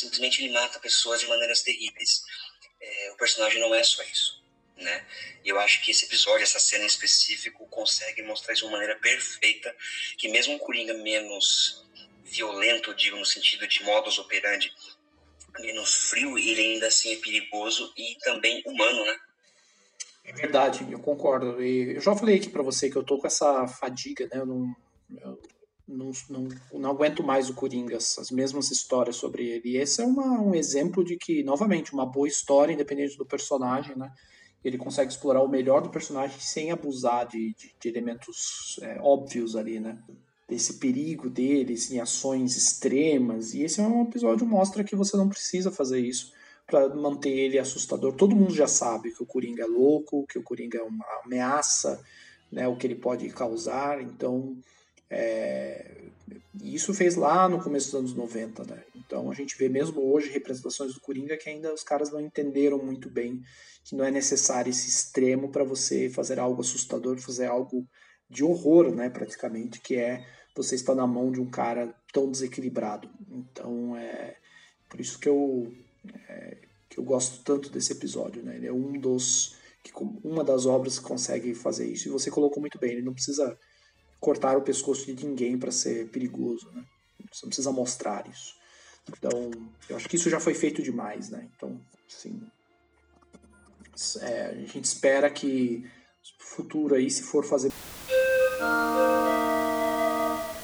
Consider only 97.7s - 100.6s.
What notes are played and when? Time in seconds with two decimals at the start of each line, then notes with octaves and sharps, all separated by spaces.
98.09 C5
98.40 D#6
98.60 A#3 D#4 F6
98.94 C5
99.24 E5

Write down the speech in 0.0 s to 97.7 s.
simplesmente ele mata pessoas de maneiras terríveis. É, o personagem não é só isso. Né? Eu acho que esse episódio, essa cena em específico, consegue mostrar isso de uma maneira perfeita, que mesmo um Coringa menos violento, digo, no sentido de modus operandi, menos frio, ele ainda assim é perigoso e também humano, né? É verdade, eu concordo. E eu já falei aqui para você que eu tô com essa fadiga, né? Eu não, eu não, não, não aguento mais o Coringa, as mesmas histórias sobre ele. E esse é uma, um exemplo de que, novamente, uma boa história, independente do personagem, né? Ele consegue explorar o melhor do personagem sem abusar de, de, de elementos é, óbvios ali, né? Desse perigo deles em ações extremas. E esse é um episódio que mostra que você não precisa fazer isso para manter ele assustador. Todo mundo já sabe que o Coringa é louco, que o Coringa é uma ameaça, né, o que ele pode causar. Então, É, isso fez lá no começo dos anos 90, né? Então a gente vê mesmo hoje representações do Coringa que ainda os caras não entenderam muito bem que não é necessário esse extremo para você fazer algo assustador, fazer algo de horror, né, praticamente, que é você estar na mão de um cara tão desequilibrado. Então é por isso que eu é, que eu gosto tanto desse episódio, né? Ele é um dos que uma das obras que consegue fazer isso. E você colocou muito bem, ele não precisa cortar o pescoço de ninguém para ser perigoso, né? Você não precisa mostrar isso. Então, eu acho que isso já foi feito demais, né? Então, sim. É, a gente espera que futuro aí, se for fazer